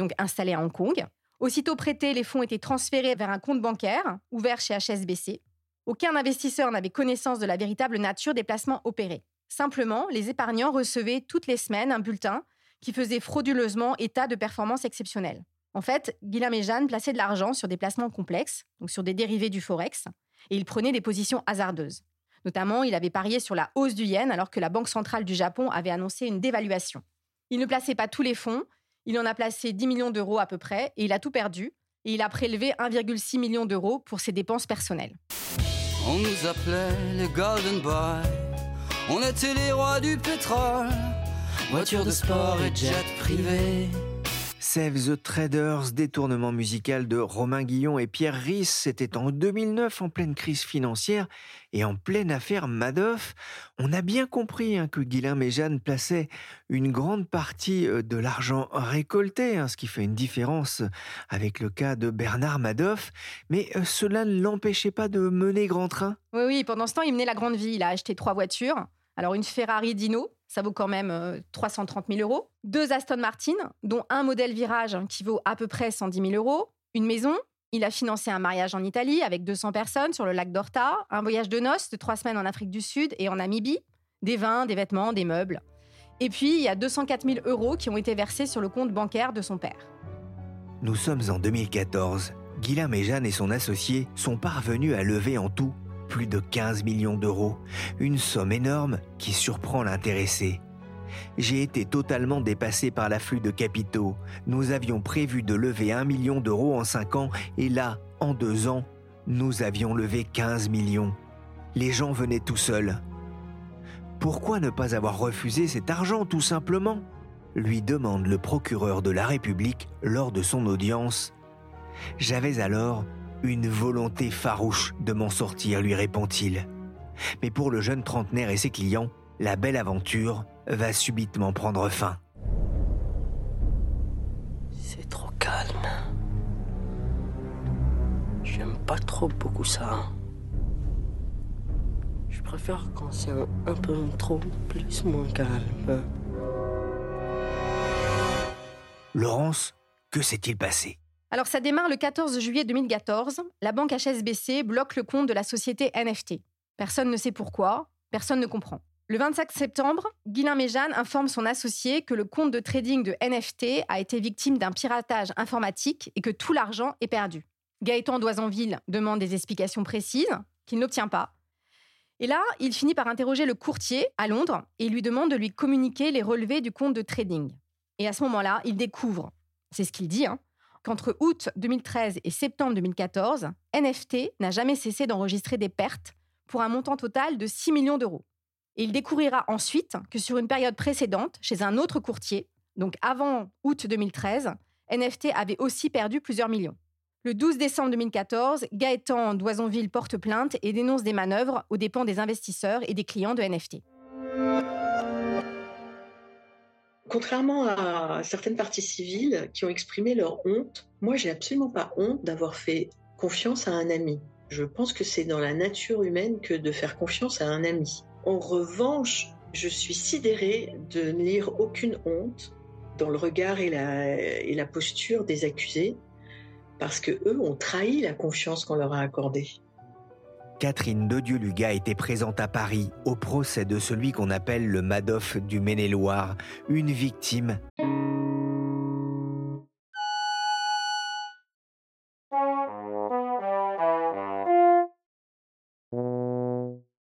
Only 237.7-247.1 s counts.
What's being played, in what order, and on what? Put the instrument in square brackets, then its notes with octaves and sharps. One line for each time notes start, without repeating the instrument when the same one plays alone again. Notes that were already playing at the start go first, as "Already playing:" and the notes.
[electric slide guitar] C#3 D#4
[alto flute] G#5 [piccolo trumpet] F#6
[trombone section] C#4
G#2
B3
G3
E3
G2
F4
[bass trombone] B2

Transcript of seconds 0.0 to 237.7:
donc installés à Hong Kong. Aussitôt prêtés, les fonds étaient transférés vers un compte bancaire ouvert chez HSBC. Aucun investisseur n'avait connaissance de la véritable nature des placements opérés. Simplement, les épargnants recevaient toutes les semaines un bulletin qui faisait frauduleusement état de performances exceptionnelles. En fait, Guillaume et Jeanne plaçaient de l'argent sur des placements complexes, donc sur des dérivés du Forex, et ils prenaient des positions hasardeuses. Notamment, il avait parié sur la hausse du yen alors que la Banque centrale du Japon avait annoncé une dévaluation. Il ne plaçait pas tous les fonds, il en a placé 10 millions d'euros à peu près, et il a tout perdu, et il a prélevé 1,6 million d'euros pour ses dépenses personnelles. On nous appelait les Golden Boys, on était les rois du pétrole, voitures de sport et jet privé. Save the Traders, détournement musical de Romain Guillon et Pierre Risse, c'était en 2009 en pleine crise financière et en pleine affaire Madoff. On a bien compris hein, que Guilain et Jeanne plaçaient une grande partie euh, de l'argent récolté, hein, ce qui fait une différence avec le cas de Bernard Madoff, mais euh, cela ne l'empêchait pas de mener grand train? Oui, oui, pendant ce temps, il menait la grande vie. Il a acheté trois voitures. Alors une Ferrari Dino, ça vaut quand même 330 000 euros. Deux Aston Martin, dont un modèle virage qui vaut à peu près 110 000 euros. Une maison. Il a financé un mariage en Italie avec 200 personnes sur le lac d'Orta. Un voyage de noces de trois semaines en Afrique du Sud et en Namibie. Des vins, des vêtements, des meubles. Et puis, il y a 204 000 euros qui ont été versés sur le compte bancaire de son père. Nous sommes en 2014. Guillaume et Jeanne et son associé sont parvenus à lever en tout plus de 15 millions d'euros, une somme énorme qui surprend l'intéressé. J'ai été totalement dépassé par l'afflux de capitaux. Nous avions prévu de lever 1 million d'euros en 5 ans et là, en 2 ans, nous avions levé 15 millions. Les gens venaient tout seuls. Pourquoi ne pas avoir refusé cet argent tout simplement? lui demande le procureur de la République lors de son audience. J'avais alors une volonté farouche de m'en sortir, lui répond-il. Mais pour le jeune trentenaire et ses clients, la belle aventure va subitement prendre fin. C'est trop calme. J'aime pas trop beaucoup ça. Je préfère quand c'est un, un peu trop plus moins calme. Laurence, que s'est-il passé? Alors ça démarre le 14 juillet 2014. La banque HSBC bloque le compte de la société NFT. Personne ne sait pourquoi, personne ne comprend. Le 25 septembre, Guilain Méjeanne informe son associé que le compte de trading de NFT a été victime d'un piratage informatique et que tout l'argent est perdu. Gaëtan Doisanville demande des explications précises, qu'il n'obtient pas. Et là, il finit par interroger le courtier à Londres et lui demande de lui communiquer les relevés du compte de trading. Et à ce moment-là, il découvre, c'est ce qu'il dit, hein, qu'entre août 2013 et septembre 2014, NFT n'a jamais cessé d'enregistrer des pertes pour un montant total de 6 millions d'euros. Et il découvrira ensuite que sur une période précédente, chez un autre courtier, donc avant août 2013, NFT avait aussi perdu plusieurs millions. Le 12 décembre 2014, Gaëtan d'Oisonville porte plainte et dénonce des manœuvres aux dépens des investisseurs et des clients de NFT. Contrairement à certaines parties civiles qui ont exprimé leur honte, moi j'ai absolument pas honte d'avoir fait confiance à un ami. Je pense que c'est dans la nature humaine que de faire confiance à un ami. En revanche, je suis sidérée de ne lire aucune honte dans le regard et la, et la posture des accusés, parce que eux ont trahi la confiance qu'on leur a accordée. Catherine Dodieu-Luga était présente à Paris au procès de celui qu'on appelle le Madoff du Maine-et-Loire, une victime